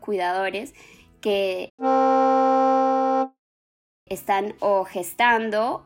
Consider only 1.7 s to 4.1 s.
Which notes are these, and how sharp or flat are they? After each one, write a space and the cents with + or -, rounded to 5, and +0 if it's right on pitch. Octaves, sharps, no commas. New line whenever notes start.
C4 +20 A#4 -5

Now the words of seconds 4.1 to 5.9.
están o gestando